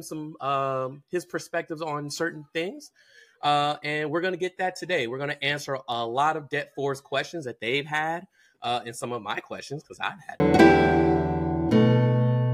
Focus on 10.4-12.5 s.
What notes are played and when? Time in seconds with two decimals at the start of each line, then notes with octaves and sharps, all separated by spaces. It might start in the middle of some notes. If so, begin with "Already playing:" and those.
Already playing: E2 D3 F#3
10.54 F#4
10.59 E4 G4
11.71 B2 A3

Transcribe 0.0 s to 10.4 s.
some, um, his perspectives on certain things. Uh, and we're going to get that today. We're going to answer a lot of Det 4's questions that they've had uh, and some of my questions because I've had